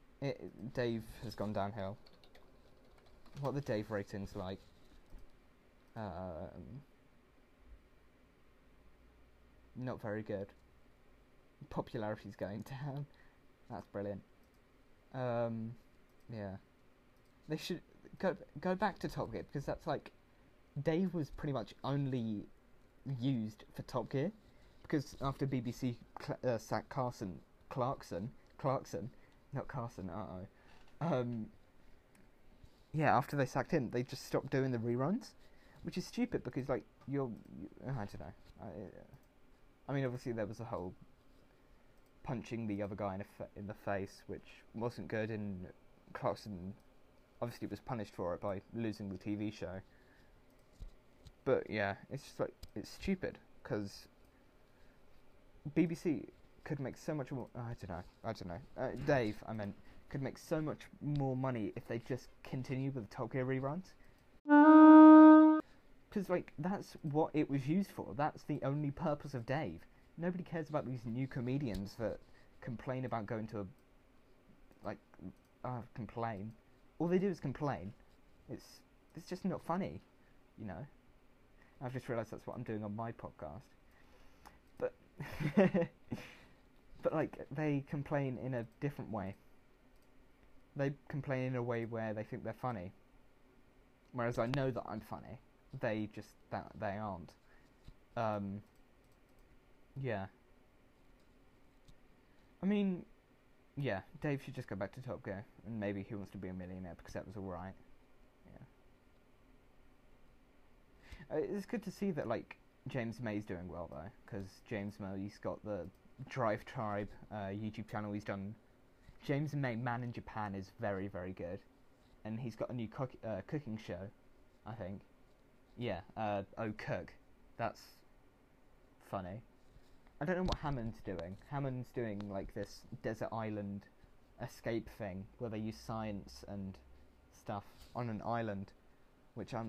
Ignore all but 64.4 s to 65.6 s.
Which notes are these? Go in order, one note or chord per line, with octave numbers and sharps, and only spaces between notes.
D4
D#4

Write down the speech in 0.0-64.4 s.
It, Dave has gone downhill. What the Dave ratings like? Um, not very good. Popularity's going down. That's brilliant. Um, yeah. They should go go back to Top Gear because that's like Dave was pretty much only used for Top Gear because after BBC cl- uh, sacked Carson Clarkson Clarkson not Carson uh oh um yeah after they sacked him they just stopped doing the reruns which is stupid because like you're you, I don't know I, I mean obviously there was a whole punching the other guy in, fa- in the face which wasn't good and Clarkson obviously was punished for it by losing the TV show but yeah, it's just like it's stupid because BBC could make so much more. I don't know. I don't know. Uh, Dave, I meant, could make so much more money if they just continue with the Top Gear reruns.